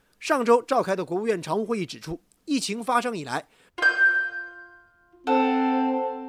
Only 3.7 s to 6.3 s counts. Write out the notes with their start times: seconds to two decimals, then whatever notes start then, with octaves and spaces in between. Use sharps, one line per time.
3.78 F4 G6
5.27 C4 A4 F#5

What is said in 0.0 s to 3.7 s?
上周召开的国务院常务会议指出，疫情发生以来，